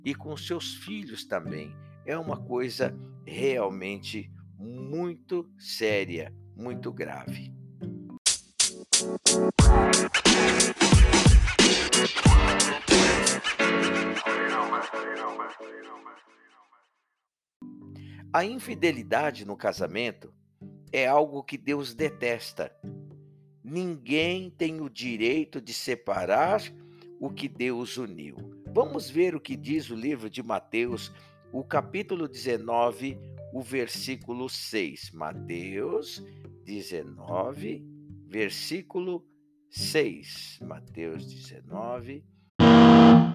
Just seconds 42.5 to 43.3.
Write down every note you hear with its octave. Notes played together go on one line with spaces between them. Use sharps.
E3 A#3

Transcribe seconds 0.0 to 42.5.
e com seus filhos também. É uma coisa realmente muito séria, muito grave. A infidelidade no casamento é algo que Deus detesta. Ninguém tem o direito de separar o que Deus uniu. Vamos ver o que diz o livro de Mateus, o capítulo 19, o versículo 6. Mateus 19, versículo 6. Mateus 19,